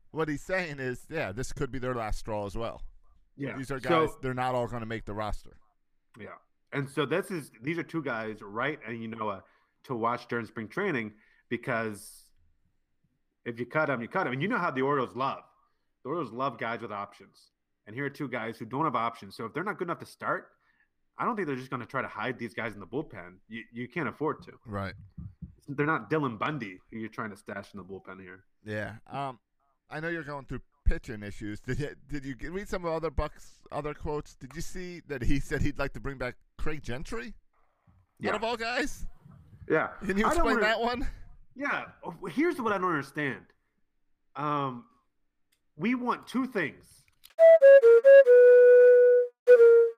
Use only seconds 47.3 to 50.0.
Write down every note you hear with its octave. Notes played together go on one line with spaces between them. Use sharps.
E5
C#5
A#4
C#5
B4
B4
A#4